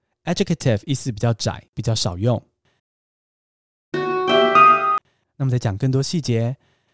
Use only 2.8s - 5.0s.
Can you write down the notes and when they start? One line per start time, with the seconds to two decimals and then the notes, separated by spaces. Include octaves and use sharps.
3.94 F#4
4.28 G4 E5 G5
4.55 F5 D#6